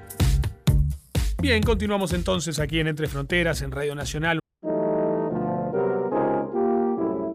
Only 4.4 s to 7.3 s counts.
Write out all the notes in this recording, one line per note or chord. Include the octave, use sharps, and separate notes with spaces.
E3 F#3 G3 A3 D#4
D2 B2 F3
C3 F#3 G3 B3 A#4
C#2 C3 D#4 G#4 A#4 C5
A#3 F4 G4
C2 F#2 A2 E4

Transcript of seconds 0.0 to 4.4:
Bien, continuamos entonces aquí en Entre Fronteras, en Radio Nacional,